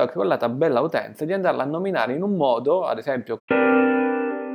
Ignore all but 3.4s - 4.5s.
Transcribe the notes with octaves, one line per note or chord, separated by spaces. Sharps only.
C4 D4 G4 A#4 B4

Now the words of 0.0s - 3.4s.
è che con la tabella utenza di andarla a nominare in un modo, ad esempio